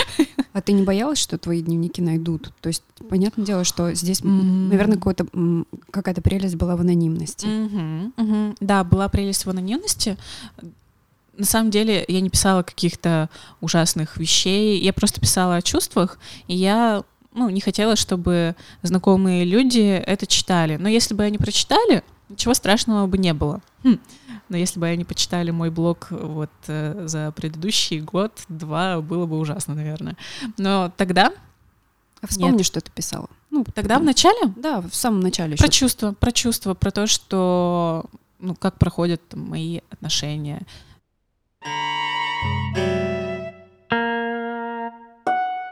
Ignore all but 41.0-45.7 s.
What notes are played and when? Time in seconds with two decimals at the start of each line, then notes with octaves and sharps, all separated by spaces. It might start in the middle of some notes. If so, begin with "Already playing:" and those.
41.65 D3 A#5 B5 C#6
42.42 F#2 C3 G#3
42.75 F#3 G3 B3 E5
43.92 A#3
45.27 F#5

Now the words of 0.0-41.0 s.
А ты не боялась, что твои дневники найдут? То есть, понятное дело, что здесь, mm-hmm. наверное, какой-то, какая-то прелесть была в анонимности. Mm-hmm. Mm-hmm. Да, была прелесть в анонимности. На самом деле я не писала каких-то ужасных вещей, я просто писала о чувствах, и я ну, не хотела, чтобы знакомые люди это читали. Но если бы они прочитали, ничего страшного бы не было. Хм. Но если бы они почитали мой блог вот э, за предыдущий год-два, было бы ужасно, наверное. Но тогда... А вспомни, Нет. что ты писала. Ну, тогда в начале? Да, в самом начале. Про чувства, про чувства, про то, что, ну, как проходят мои отношения,